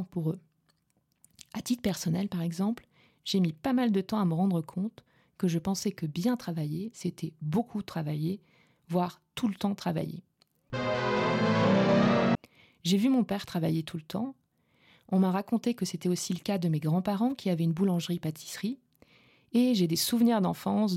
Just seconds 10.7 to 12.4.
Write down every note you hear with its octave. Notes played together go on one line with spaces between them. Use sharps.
B2 G#3 C5
B4
A2 E3 A3 C5
C5
B4
C#5
C3 E3 G3 A#3 C5
D5
D#5
C#3 F#3 A#3 E5